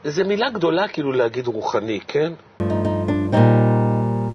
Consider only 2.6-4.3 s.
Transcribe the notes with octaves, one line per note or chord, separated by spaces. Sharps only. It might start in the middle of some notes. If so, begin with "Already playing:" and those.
Already playing: G2 F3 A3
D#4
D#4
D4
A#2 G3 C4 D#4